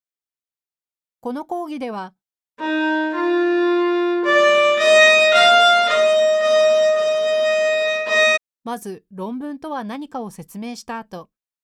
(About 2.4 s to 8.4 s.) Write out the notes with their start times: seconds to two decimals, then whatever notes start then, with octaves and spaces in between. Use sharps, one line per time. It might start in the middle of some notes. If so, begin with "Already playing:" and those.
2.60 D#4
3.15 F4
4.24 D5
4.79 D#5
5.34 F5
5.89 D#5
6.43 D#5
6.98 D#5
8.07 D#5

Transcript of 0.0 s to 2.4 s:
この講義では、